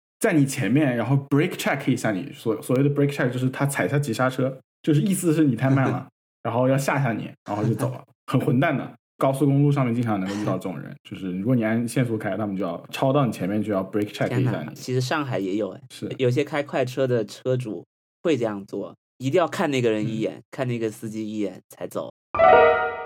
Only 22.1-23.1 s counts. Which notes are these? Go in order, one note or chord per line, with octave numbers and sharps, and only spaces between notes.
A#4 D#5 E5 F#5 D6